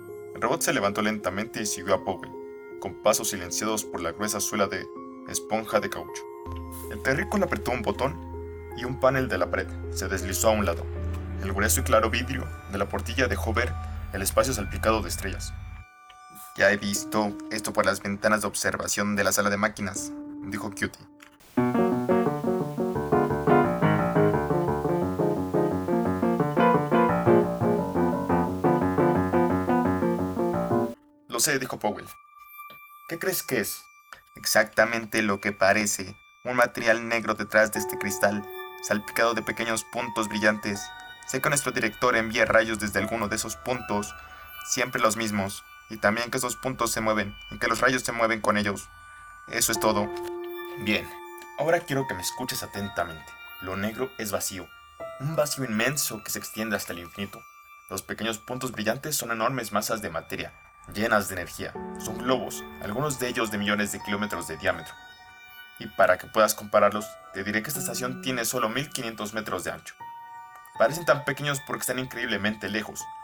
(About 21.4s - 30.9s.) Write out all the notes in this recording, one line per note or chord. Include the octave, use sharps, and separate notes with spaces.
B2
F#3 A#3
B2
F#3 A#3
D3
F#3 A#3
D3
F#3 A#3
D2
D3 G#3 B3 F4
D2
D3 G#3 B3 F4
A#1
G#2 D#3 G#3
A#1
G#2 D#3 G#3
D2
D3 F3
D2
D3 F3
F#2
D3 F3 G#3 D#4
F#2
D3 F3 G#3 D#4
F#2
F3 A#3
F#2
F3 A#3
D3
F3 A#3 F4 B4
D3
F3 A#3 F4 B4
A#1
A#2 F3 G#3
A#1
A#2 F3 G#3
F#1
F2 F3 B3
F#1
F2 F3 B3
F#2
D3 F3 B3
F#2
D3 F3 B3
F#2
F3 B3
F#2
F3 B3
F#2
F3 A#3
F#2
F3 A#3
A#1
A#2 G#3 B3 F4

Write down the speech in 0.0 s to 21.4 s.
El robot se levantó lentamente y siguió a Powell, con pasos silenciados por la gruesa suela de esponja de caucho. El terrícola apretó un botón y un panel de la pared se deslizó a un lado. El grueso y claro vidrio de la portilla dejó ver el espacio salpicado de estrellas. Ya he visto esto por las ventanas de observación de la sala de máquinas, dijo Cutie.